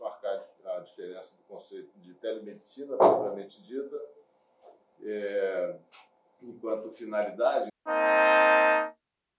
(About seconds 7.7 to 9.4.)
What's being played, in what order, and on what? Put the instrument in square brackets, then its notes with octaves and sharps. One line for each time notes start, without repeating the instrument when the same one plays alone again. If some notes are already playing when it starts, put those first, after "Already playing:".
[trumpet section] A#3 C4 D#4 D#5 A5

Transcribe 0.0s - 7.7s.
marcar a diferença do conceito de telemedicina propriamente dita, é, enquanto finalidade,